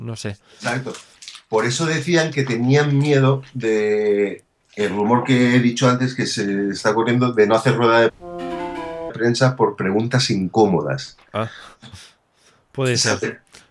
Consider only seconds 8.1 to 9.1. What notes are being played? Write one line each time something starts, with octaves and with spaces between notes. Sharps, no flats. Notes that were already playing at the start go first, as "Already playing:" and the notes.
F3
C4
E4
D4
E3 E4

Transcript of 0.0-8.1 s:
No sé. Exacto. Por eso decían que tenían miedo de el rumor que he dicho antes que se está corriendo de no hacer rueda de